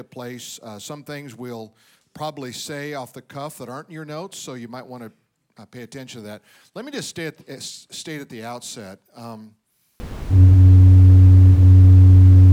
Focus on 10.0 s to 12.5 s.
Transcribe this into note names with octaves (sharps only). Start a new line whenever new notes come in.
F#2
F#2
F#2